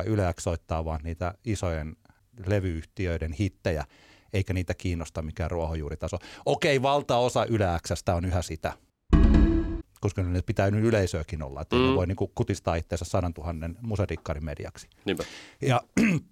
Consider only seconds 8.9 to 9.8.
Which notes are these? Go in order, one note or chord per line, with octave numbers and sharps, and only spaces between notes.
E4
C#4
E4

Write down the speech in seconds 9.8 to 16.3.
koska ne pitää nyt yleisöäkin olla, että mm. ne voi niin kutistaa itseensä sadan tuhannen musadikkarimediaksi. Niinpä. Ja